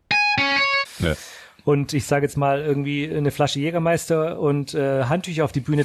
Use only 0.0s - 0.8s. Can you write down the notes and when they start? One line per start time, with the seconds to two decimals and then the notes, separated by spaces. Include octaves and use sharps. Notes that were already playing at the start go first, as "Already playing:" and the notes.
0.12 G#5
0.38 C#4
0.56 C#5